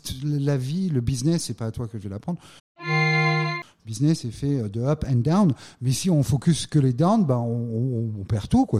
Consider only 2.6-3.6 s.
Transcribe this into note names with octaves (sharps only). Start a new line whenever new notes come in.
D#3 F4 C7